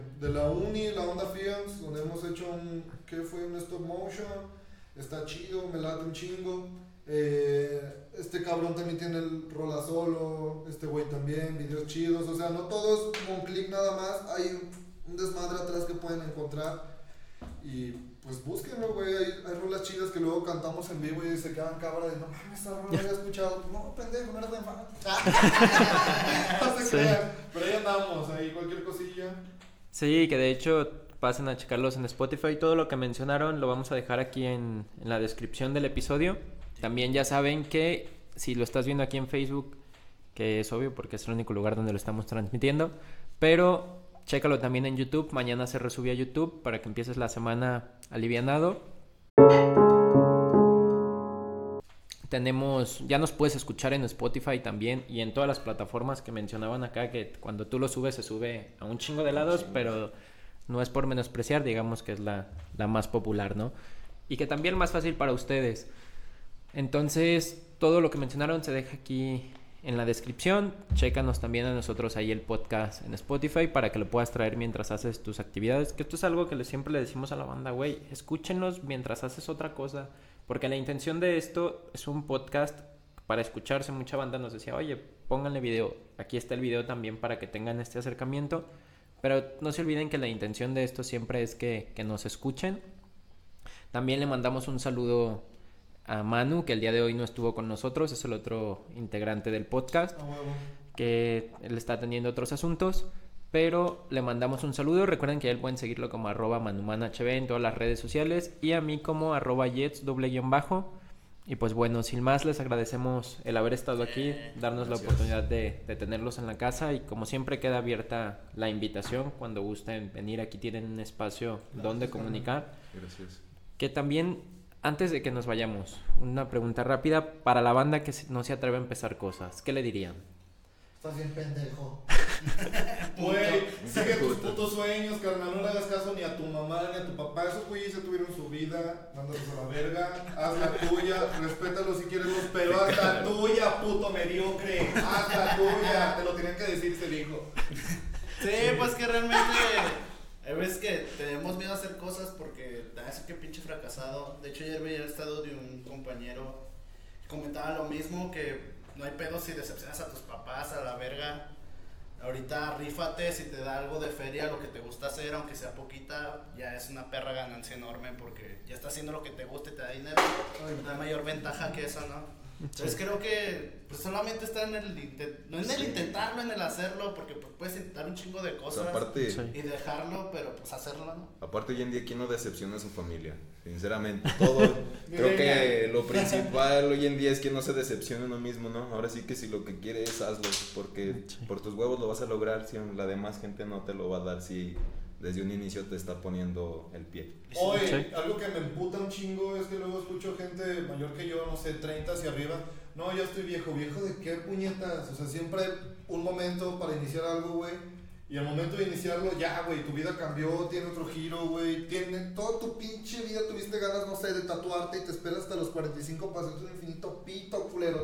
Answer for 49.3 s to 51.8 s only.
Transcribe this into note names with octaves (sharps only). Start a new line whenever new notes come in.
C#3 A4
G#3
C#3
G#3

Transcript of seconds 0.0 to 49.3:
de la Uni, la Onda Films, donde hemos hecho un, ¿qué fue? Un stop motion, está chido, me late un chingo. Eh, este cabrón también tiene el rola solo, este güey también, videos chidos, o sea, no todo es un clic nada más, hay un, desmadre atrás que pueden encontrar. Y pues búsquenlo, güey. Hay, hay rolas chidas que luego cantamos en vivo y se quedan cámara de no mames, esa rola la había escuchado. No, pendejo, no eres de fan. no se Sí. crean. Pero ahí andamos, ahí cualquier cosilla. Sí, que de hecho pasen a checarlos en Spotify. Todo lo que mencionaron lo vamos a dejar aquí en, en la descripción del episodio. También ya saben que si lo estás viendo aquí en Facebook, que es obvio porque es el único lugar donde lo estamos transmitiendo, pero chécalo también en YouTube. Mañana se resube a YouTube para que empieces la semana alivianado.